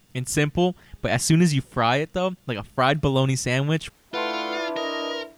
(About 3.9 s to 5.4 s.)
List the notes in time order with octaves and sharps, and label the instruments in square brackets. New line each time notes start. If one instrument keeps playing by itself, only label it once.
[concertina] A3 F#5 [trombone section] D4 E4 [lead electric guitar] F4 [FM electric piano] B4 C6
[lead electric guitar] A#4 [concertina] D#5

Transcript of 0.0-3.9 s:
and simple, but as soon as you fry it though, like a fried bologna sandwich